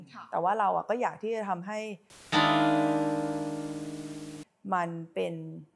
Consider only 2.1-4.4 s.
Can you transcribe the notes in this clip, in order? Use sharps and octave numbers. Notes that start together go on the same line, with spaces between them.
D#3 G#3 A#3 D4 E4 F4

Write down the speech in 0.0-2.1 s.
ค่ะแต่ว่าเราอะก็อยากที่จะทำให้